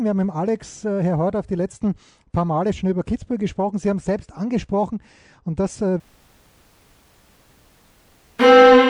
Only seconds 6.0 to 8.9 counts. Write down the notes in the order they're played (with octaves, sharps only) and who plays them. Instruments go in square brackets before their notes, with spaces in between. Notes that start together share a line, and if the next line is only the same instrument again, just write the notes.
[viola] C4 [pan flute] B4